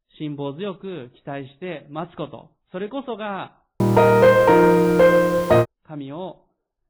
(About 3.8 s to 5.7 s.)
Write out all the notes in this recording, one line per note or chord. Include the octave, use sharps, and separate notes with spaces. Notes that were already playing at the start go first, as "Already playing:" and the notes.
Already playing: A#2 G3 D#4
A#4 D#5
C5
F3 D#4 A#4
C5
A#2 A#4 D#5